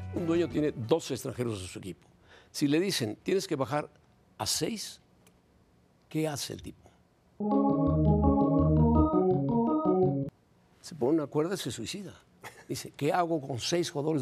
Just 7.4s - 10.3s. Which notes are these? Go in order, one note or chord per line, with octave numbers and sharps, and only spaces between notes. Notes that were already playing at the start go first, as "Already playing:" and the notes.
Already playing: G#3
C#4
D#3
D#2
G#3
C#4
D#3
D#2
A#3
D#4
F#3
C#3
A#3
D#4
F#3
C#3